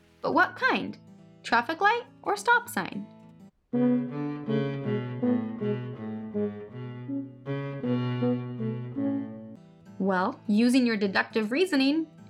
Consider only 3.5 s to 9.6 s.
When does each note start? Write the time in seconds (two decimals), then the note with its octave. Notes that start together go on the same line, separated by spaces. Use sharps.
3.73 C#3 B3
4.10 D3
4.47 C#3 A3
4.85 B2 G#3
5.22 A2 B3
5.60 B2 G#3
5.97 A2
6.34 G#2 G#3
6.72 B2
7.08 C#4
7.46 C#3
7.83 B2 B3
8.21 B3
8.59 B2 A3
8.96 A2 C#4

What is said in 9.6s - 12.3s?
Well, using your deductive reasoning,